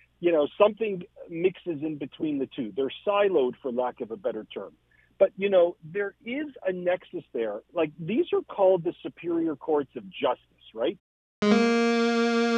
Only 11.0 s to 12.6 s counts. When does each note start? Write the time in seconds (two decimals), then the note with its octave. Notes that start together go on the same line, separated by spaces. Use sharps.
11.42 G#3
11.51 A#3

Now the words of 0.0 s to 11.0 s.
you know, something mixes in between the two. They're siloed for lack of a better term. But, you know, there is a nexus there. Like these are called the superior courts of justice, right?